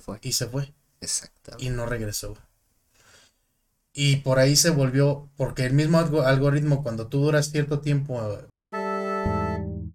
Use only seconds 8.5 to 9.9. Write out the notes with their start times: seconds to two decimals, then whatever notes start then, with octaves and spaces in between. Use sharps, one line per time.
8.73 G3 A4 E5 A5
9.26 E2 G#2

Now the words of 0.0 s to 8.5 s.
fue. y se fue Exactamente. y no regresó. Y por ahí se volvió, porque el mismo algo- algoritmo, cuando tú duras cierto tiempo eh,